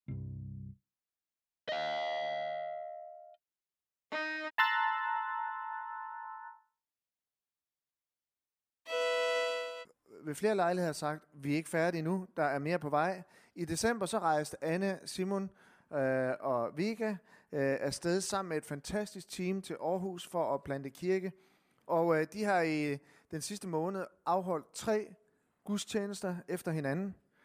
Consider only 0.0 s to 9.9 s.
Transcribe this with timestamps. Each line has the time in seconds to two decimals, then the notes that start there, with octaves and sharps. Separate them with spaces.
0.08 C2 G2
1.69 D#5 F5
4.11 D#4
4.58 A5 A#5 C6 E6 F#6 A6
8.88 B4 E5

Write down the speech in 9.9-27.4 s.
ved flere lejligheder sagt, vi er ikke færdige nu, der er mere på vej. I december så rejste Anne, Simon øh, og Vega øh, afsted sammen med et fantastisk team til Aarhus for at plante kirke og øh, de har i den sidste måned afholdt tre gudstjenester efter hinanden,